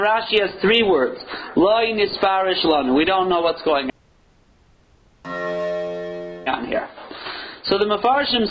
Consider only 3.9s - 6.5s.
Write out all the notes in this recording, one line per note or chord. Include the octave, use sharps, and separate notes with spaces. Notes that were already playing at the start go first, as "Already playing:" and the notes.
F2